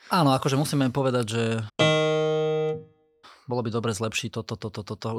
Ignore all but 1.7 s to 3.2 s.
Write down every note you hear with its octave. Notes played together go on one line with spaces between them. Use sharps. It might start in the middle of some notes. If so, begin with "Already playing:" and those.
D#3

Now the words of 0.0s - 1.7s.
Áno, akože musíme povedať, že